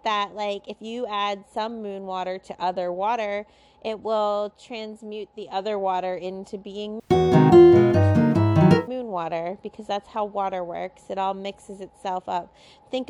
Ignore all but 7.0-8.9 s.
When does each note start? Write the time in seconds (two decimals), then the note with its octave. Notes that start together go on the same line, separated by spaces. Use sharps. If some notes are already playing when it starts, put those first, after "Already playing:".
7.10 E2 F#4
7.32 C3 D#3 G#3
7.52 E2 F4
7.72 B2 G#3
7.93 G2 D#4
8.15 D3 F#3 A#3
8.35 G#2 E4
8.56 D#3
8.61 F#3
8.71 A#4